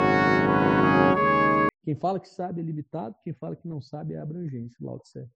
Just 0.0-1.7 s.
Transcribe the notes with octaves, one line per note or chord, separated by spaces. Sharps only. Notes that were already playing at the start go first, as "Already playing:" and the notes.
Already playing: G#1 F#2 C#3 F#3 C#4 F#4
F#4 B4
G#4 C#5
D#2 C#3 G#3 D#4 G#4 C#5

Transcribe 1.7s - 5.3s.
Quem fala que sabe é limitado, quem fala que não sabe é abrangente. Lao Tse.